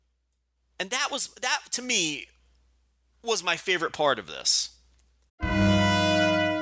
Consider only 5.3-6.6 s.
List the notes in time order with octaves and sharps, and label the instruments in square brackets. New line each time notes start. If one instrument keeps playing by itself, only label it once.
[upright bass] G2 F3 [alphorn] D#4 [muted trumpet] B4 [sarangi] F5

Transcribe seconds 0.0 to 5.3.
And that was that to me was my favorite part of this.